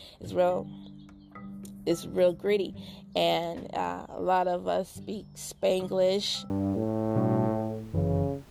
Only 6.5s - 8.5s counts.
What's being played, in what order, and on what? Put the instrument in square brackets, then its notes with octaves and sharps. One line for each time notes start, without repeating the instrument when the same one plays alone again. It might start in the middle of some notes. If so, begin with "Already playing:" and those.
Already playing: [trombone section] G2
A2
[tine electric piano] B2 G3 D4 F#4
[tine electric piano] G1 F#2 E3 [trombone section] C#3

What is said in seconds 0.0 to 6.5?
It's real. It's real gritty, and uh, a lot of us speak Spanglish.